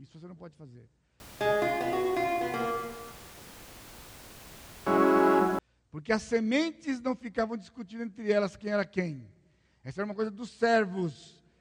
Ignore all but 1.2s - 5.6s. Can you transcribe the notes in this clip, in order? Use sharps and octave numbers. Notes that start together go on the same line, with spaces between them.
G#3
F4
B3
F#4
F4
B3
A#3
F#3 G#3 C#4 E4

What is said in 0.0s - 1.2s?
Isso você não pode fazer.